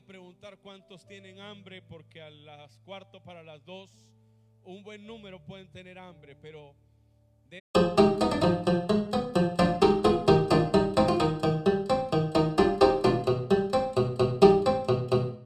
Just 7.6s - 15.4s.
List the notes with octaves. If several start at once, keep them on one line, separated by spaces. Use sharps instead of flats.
F3 G#4 C5
G#3 D#4 G4
B3 D#4
D4
F3 D#4
F3
G#3
B3
F3
F3 D4 F4
G#3 D#4 G4
B3 F4 G#4
D#3 D#4 G4
D#3 D4 F4
G3 D#4
C4 D#4
F4
D#3 D#4
D#3
G3
C4
D#3
D#3 D#4
G3 D4 F4
C4 D#4 G4
B2 D4 F4
B2
G3
C4
B2
B2
G3 D#4 G4
C4
B2
B2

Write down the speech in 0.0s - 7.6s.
preguntar cuántos tienen hambre porque a las cuarto para las dos un buen número pueden tener hambre, pero de